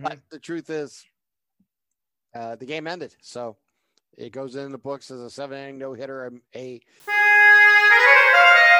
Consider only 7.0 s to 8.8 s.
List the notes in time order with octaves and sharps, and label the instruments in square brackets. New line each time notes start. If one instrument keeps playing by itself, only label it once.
[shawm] G#4
A#4
B4
C#5
C5
F5
F5
D#5